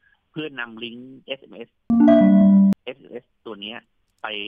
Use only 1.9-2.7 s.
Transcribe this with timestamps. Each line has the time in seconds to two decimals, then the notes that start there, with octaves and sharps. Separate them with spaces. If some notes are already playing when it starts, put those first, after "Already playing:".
Already playing: A#3
2.00 D4
2.08 E5
2.21 G3
2.41 G3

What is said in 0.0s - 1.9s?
เพื่อนำลิงก์ SMS